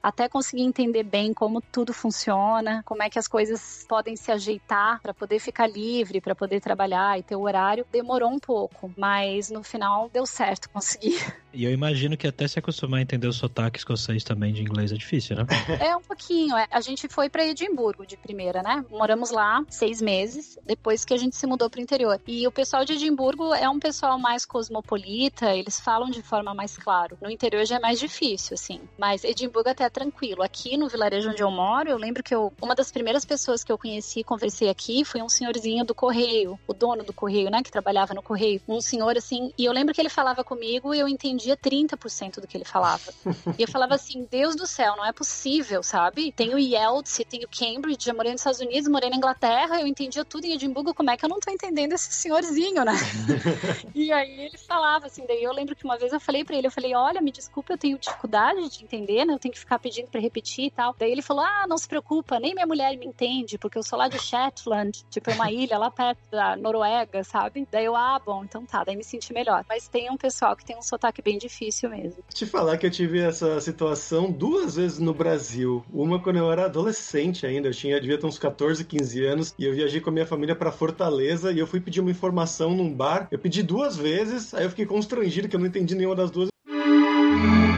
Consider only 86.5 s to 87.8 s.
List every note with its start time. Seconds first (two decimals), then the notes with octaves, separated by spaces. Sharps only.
86.64 D4 G#4 B5
87.28 F2 A3 G#4 D6 C#7